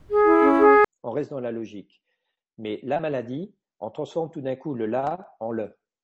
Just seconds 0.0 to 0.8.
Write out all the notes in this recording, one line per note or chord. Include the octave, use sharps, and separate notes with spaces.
G#4
E4
C#4
G#4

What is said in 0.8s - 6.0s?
on reste dans la logique. Mais la maladie, on transforme tout d'un coup le la en le,